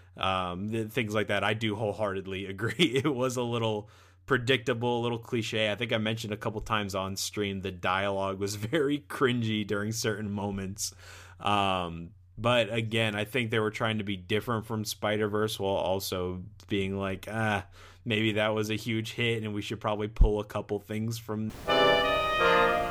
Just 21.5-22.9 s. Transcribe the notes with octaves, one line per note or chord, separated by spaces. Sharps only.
C3 E3 G#3 C#4 D5
D#5
F3 A#3 D4 F4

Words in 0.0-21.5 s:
um, things like that, I do wholeheartedly agree. It was a little predictable, a little cliche. I think I mentioned a couple times on stream the dialogue was very cringy during certain moments. Um, But again, I think they were trying to be different from Spider Verse while also being like, ah, maybe that was a huge hit and we should probably pull a couple things from